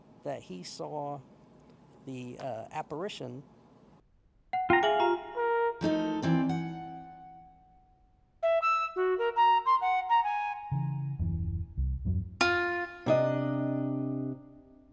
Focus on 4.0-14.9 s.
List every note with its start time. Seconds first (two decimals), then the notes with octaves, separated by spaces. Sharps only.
4.53 F#5
4.70 F4 G5 A#5
4.83 G#4 E5 F5 G#5 F#7
5.00 F4 G4 A#5
5.36 A#4
5.81 F3 A3 D#4 A4
6.22 E3 C4 D5
6.49 F#5
8.42 E5
8.61 E6
8.95 F#4
9.18 A#4
9.36 A#5
9.65 C6
9.81 F#5
10.09 A#5
10.23 G#5
10.72 C#3 E3
11.19 D#1 F#2 E3
11.77 C2
12.05 E2 G2 F#3
12.41 F4
13.06 C3 D4 D#5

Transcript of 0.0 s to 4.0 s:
that he saw the uh, apparition,